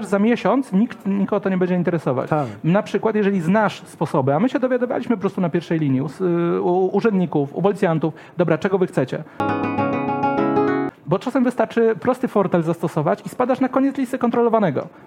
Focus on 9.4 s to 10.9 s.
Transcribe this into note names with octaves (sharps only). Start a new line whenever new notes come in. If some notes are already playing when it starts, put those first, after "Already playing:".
Already playing: G#2 E3 G#3 C#4
B3
B3
C#3 G#3 C#4
B3
C#4
C#4
C#3 G#3 E4
G#4
F#4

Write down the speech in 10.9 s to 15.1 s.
Bo czasem wystarczy prosty fortel zastosować i spadasz na koniec listy kontrolowanego.